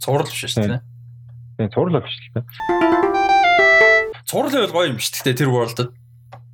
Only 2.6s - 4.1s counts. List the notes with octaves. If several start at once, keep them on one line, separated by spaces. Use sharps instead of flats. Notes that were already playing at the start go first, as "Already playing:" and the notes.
Already playing: A5
F4
E4
F4
G4
G5
G5
F5
G4 E5
A4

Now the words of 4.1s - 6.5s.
Цуурлал бол гоё юм биш гэхдээ тэр world-д.